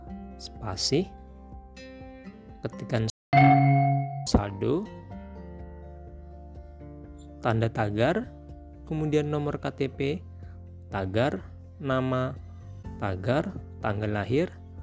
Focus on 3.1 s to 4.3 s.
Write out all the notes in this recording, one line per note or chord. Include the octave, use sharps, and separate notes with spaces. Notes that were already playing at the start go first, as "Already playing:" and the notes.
C#3 F5 F#5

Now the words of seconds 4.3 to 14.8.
saldo, tanda tagar, kemudian nomor KTP, tagar, nama, tagar, tanggal lahir,